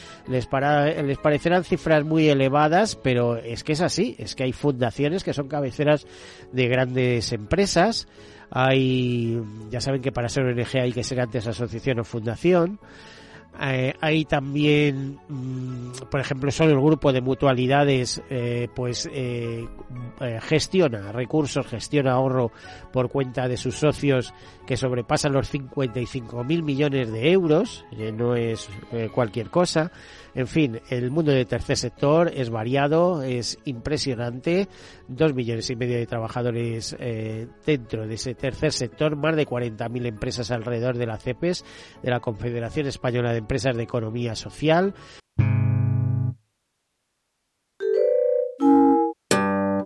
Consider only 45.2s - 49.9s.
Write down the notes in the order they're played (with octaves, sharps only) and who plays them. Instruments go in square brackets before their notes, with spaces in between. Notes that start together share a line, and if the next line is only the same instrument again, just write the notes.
[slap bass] G#2 C3
[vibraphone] G4 A4
B4 C5 D5
[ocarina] C#4 [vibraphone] E4 A#4 G#5
[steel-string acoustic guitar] G2